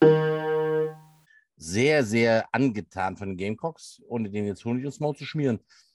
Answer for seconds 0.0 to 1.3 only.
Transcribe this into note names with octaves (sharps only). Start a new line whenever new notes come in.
D#3